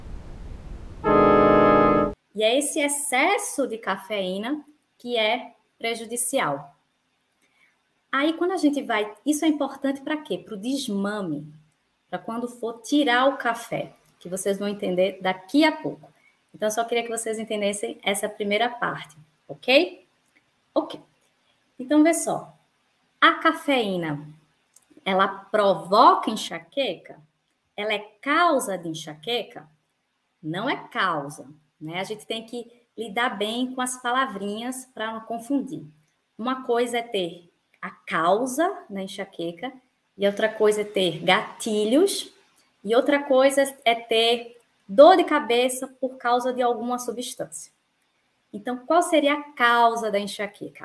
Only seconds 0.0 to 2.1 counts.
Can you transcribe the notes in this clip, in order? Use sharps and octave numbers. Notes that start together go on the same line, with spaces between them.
B2 D#3 G#3 D4 G#4 A4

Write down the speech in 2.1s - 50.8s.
E é esse excesso de cafeína que é prejudicial. Aí, quando a gente vai. Isso é importante para quê? Para o desmame. Para quando for tirar o café, que vocês vão entender daqui a pouco. Então, só queria que vocês entendessem essa primeira parte, ok? Ok. Então, vê só. A cafeína, ela provoca enxaqueca? Ela é causa de enxaqueca? Não é causa, né? A gente tem que lidar bem com as palavrinhas para não confundir. Uma coisa é ter a causa da enxaqueca, e outra coisa é ter gatilhos, e outra coisa é ter dor de cabeça por causa de alguma substância. Então, qual seria a causa da enxaqueca?